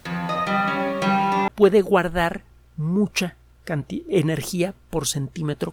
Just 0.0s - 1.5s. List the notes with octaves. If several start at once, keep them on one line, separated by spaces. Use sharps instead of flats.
F2
D#5
G3
C#4
G3
D4